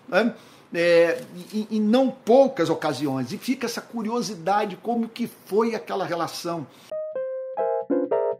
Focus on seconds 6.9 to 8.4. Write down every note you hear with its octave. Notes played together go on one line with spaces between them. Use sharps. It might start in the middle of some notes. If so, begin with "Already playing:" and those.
D#5
C5
A#4 C5 E5 G#5
C#4 D4 F4 B4 C5
G#4 A#4 C5 D5 E5 A#5